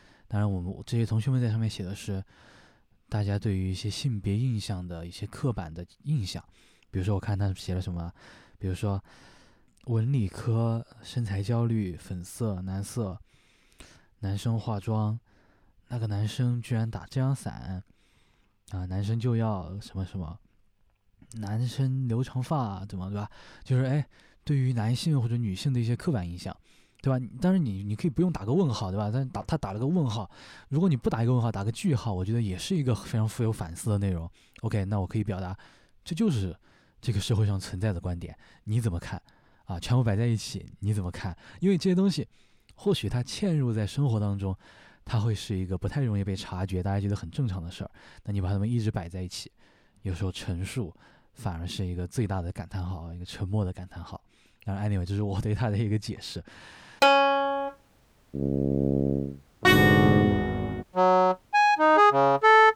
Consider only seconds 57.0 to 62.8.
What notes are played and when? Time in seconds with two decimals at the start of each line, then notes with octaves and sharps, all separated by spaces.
57.02 C#4
58.34 C#2
59.65 F1 G#2 D3 B3 F#4
60.26 G#1 E2
60.96 F#3
61.54 G#5
61.79 D#4
61.97 G#4
62.12 C#3
62.43 A4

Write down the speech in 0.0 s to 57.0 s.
当然，我们这些同学们在上面写的是大家对于一些性别印象的一些刻板的印象，比如说我看他写了什么，比如说文理科身材焦虑粉色男色，男生化妆，那个男生居然打遮阳伞啊，男生就要什么什么，男生留长发怎么对吧？就是哎，对于男性或者女性的一些刻板印象。对吧？当然，你你可以不用打个问号，对吧？但打他打了个问号，如果你不打一个问号，打个句号，我觉得也是一个非常富有反思的内容。OK，那我可以表达，这就是这个社会上存在的观点，你怎么看？啊，全部摆在一起，你怎么看？因为这些东西，或许它嵌入在生活当中，它会是一个不太容易被察觉，大家觉得很正常的事儿。那你把它们一直摆在一起，有时候陈述反而是一个最大的感叹号，一个沉默的感叹号。当然，anyway，这是我对他的一个解释。